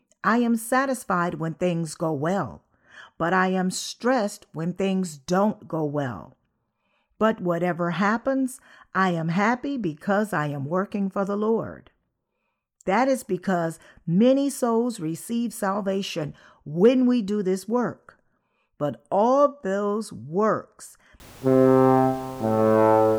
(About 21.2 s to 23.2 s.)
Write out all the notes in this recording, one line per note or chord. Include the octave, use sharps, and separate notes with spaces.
C3
A2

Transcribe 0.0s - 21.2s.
I am satisfied when things go well, but I am stressed when things don't go well. But whatever happens, I am happy because I am working for the Lord. That is because many souls receive salvation when we do this work. But all those works